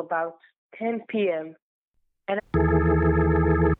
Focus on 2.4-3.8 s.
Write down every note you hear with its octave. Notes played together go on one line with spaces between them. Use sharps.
D#2 E3 G#4 A4